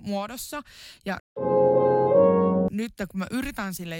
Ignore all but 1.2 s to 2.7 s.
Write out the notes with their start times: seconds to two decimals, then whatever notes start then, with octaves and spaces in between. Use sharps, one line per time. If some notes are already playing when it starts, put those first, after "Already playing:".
1.37 F#1 F2 C3 F#3 G#4 C5
1.74 G#4 C5
2.11 G#1 F#2 D#3 F#3 A#4 C#5